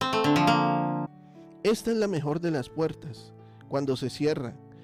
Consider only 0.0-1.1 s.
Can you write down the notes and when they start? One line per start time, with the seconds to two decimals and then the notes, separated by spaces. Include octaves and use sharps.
0.01 C4
0.13 A3
0.24 D3
0.36 F3
0.47 A#3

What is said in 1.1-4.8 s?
Esta es la mejor de las puertas, cuando se cierra,